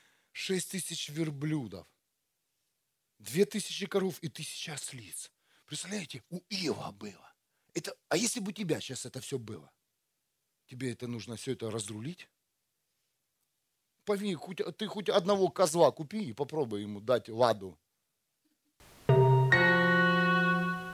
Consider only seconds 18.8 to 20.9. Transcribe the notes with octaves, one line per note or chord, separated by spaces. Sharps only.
C3 A#5
F3 F#4 A#6 C#7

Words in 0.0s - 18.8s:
шесть тысяч верблюдов, две тысячи коров и тысяча ослиц. Представляете, у Иова было. Это, а если бы у тебя сейчас это все было? Тебе это нужно все это разрулить? Поверь, хоть, ты хоть одного козла купи и попробуй ему дать ладу